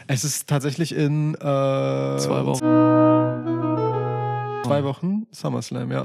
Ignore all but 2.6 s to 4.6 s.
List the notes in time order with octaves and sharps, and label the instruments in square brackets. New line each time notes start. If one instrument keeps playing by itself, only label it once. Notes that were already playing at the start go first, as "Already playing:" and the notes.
Already playing: [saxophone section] B2 D#4
B2
E4
D#4
A4
G#4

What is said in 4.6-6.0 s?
zwei Wochen SummerSlam, ja.